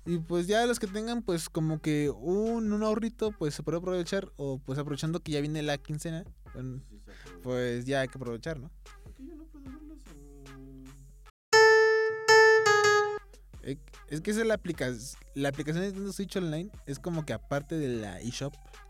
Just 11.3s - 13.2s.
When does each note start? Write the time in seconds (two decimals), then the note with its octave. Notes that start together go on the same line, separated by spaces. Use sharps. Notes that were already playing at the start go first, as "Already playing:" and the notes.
11.53 A4
12.29 A4
12.66 G#4
12.84 G#4